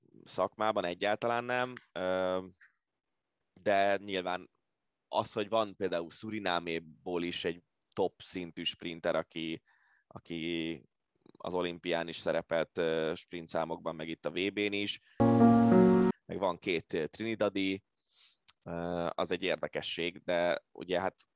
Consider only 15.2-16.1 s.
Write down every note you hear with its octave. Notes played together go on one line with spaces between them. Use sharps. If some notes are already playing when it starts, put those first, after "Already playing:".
Already playing: A#2 C#4
A#3
F#3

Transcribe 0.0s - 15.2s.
szakmában egyáltalán nem, de nyilván az, hogy van például Szurináméból is egy top szintű sprinter, aki, aki az olimpián is szerepelt sprint számokban, meg itt a VB-n is,